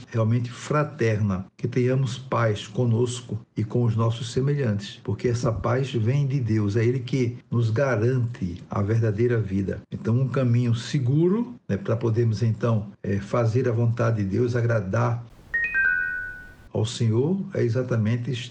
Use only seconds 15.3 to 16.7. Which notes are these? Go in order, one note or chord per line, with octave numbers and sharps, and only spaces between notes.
A#6
D#7
G6
F#6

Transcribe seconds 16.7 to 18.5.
ao Senhor, é exatamente